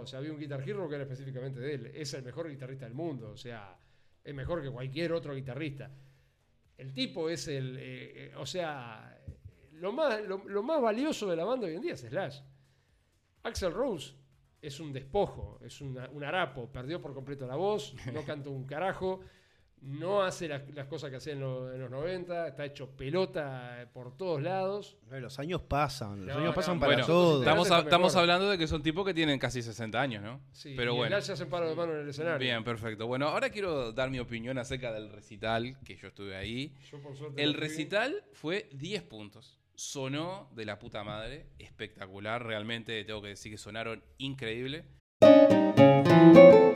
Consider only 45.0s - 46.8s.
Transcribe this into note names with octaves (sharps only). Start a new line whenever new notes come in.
C#4 D4 D#5
G3 D#4
C#3 C#4
E3 F3
F3 C4 C#5
C4 A4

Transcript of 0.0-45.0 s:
O sea, había un Guitar Hero que era específicamente de él. Es el mejor guitarrista del mundo. O sea, es mejor que cualquier otro guitarrista. El tipo es el. eh, eh, o sea, lo más, lo, lo más valioso de la banda hoy en día es Slash. Axel Rose es un despojo, es una- un harapo. Perdió por completo la voz, no canta un carajo. No hace las, las cosas que hacía en, lo- en los 90, está hecho pelota por todos lados. Los años pasan, los No, años no, pasan para Bueno, todos. estamos, a- estamos hablando de que son tipos que tienen casi 60 años, ¿no? Sí, Pero y bueno. Slash se hacen paro de mano en el escenario. Bien, perfecto. Bueno, ahora quiero dar mi opinión acerca del recital, que yo estuve ahí. Yo, por suerte, El recital fue 10 puntos. Sonó de la puta madre, espectacular. Realmente tengo que decir que sonaron increíble.